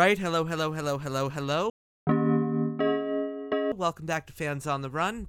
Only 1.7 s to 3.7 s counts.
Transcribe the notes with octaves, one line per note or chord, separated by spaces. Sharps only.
D#3 A#3 C#4 G4
C#4 G#4 D#5
C#4 G#4 D#5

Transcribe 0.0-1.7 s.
right, hello, hello, hello, hello, hello.